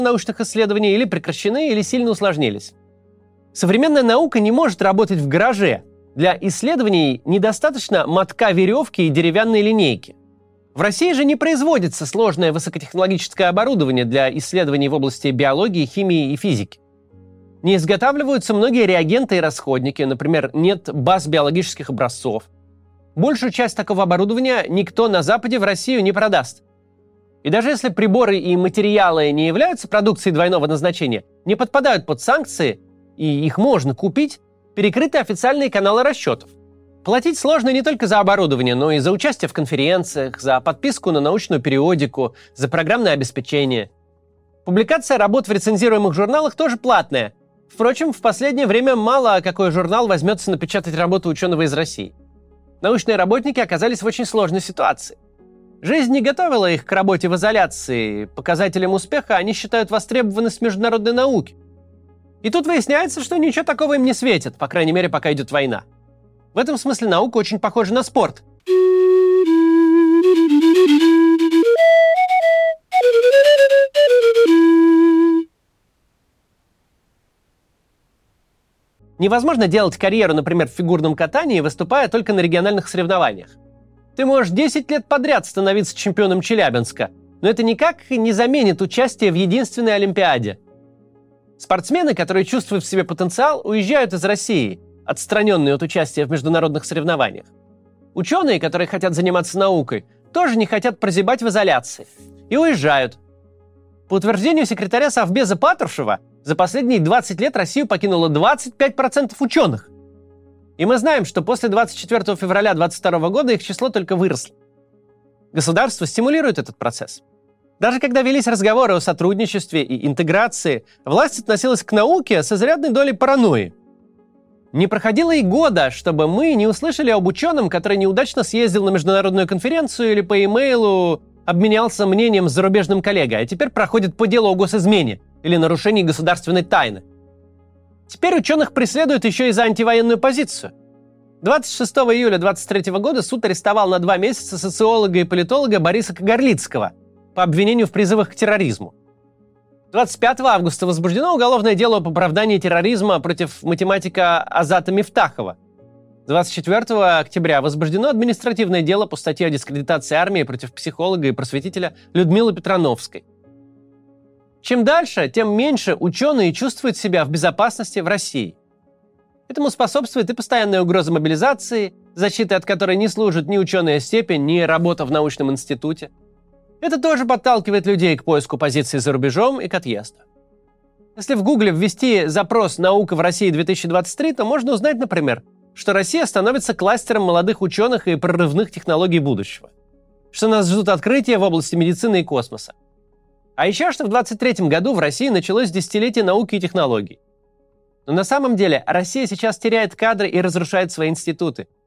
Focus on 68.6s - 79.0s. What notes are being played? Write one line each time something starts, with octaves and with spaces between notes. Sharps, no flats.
F#4
E4
F#4
E4
D4
E4
F#4
D4
E4
E4
E4
A#4
E5
F#5
F#5
E5
F#5
B4
A#4
B4
C#5
D5
C#5
C#5
D5
B4
A#4
A#4
E4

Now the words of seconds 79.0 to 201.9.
Невозможно делать карьеру, например, в фигурном катании, выступая только на региональных соревнованиях. Ты можешь 10 лет подряд становиться чемпионом Челябинска, но это никак не заменит участие в единственной Олимпиаде. Спортсмены, которые чувствуют в себе потенциал, уезжают из России, отстраненные от участия в международных соревнованиях. Ученые, которые хотят заниматься наукой, тоже не хотят прозябать в изоляции и уезжают. По утверждению секретаря Совбеза Патрушева, за последние 20 лет Россию покинуло 25% ученых. И мы знаем, что после 24 февраля 2022 года их число только выросло. Государство стимулирует этот процесс. Даже когда велись разговоры о сотрудничестве и интеграции, власть относилась к науке с изрядной долей паранойи. Не проходило и года, чтобы мы не услышали об ученом, который неудачно съездил на международную конференцию или по имейлу обменялся мнением с зарубежным коллегой, а теперь проходит по делу о госизмене или нарушении государственной тайны. Теперь ученых преследуют еще и за антивоенную позицию. 26 июля 23 года суд арестовал на два месяца социолога и политолога Бориса Кагарлицкого по обвинению в призывах к терроризму. 25 августа возбуждено уголовное дело об оправдании терроризма против математика Азата Мифтахова. 24 октября возбуждено административное дело по статье о дискредитации армии против психолога и просветителя Людмилы Петрановской. Чем дальше, тем меньше ученые чувствуют себя в безопасности в России. Этому способствует и постоянная угроза мобилизации, защиты от которой не служит ни ученая степень, ни работа в научном институте. Это тоже подталкивает людей к поиску позиций за рубежом и к отъезду. Если в Гугле ввести запрос «Наука в России 2023», то можно узнать, например, что Россия становится кластером молодых ученых и прорывных технологий будущего, что нас ждут открытия в области медицины и космоса, а еще что в 23 году в России началось десятилетие науки и технологий. Но на самом деле Россия сейчас теряет кадры и разрушает свои институты.